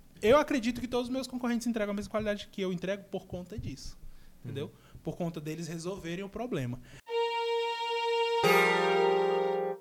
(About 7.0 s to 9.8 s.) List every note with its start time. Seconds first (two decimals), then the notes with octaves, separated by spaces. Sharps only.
7.10 A#4
8.43 F3 G3 G#4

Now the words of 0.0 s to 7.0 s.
eu acredito que todos os meus concorrentes entregam a mesma qualidade que eu entrego por conta disso. Entendeu? Por conta deles resolverem o problema.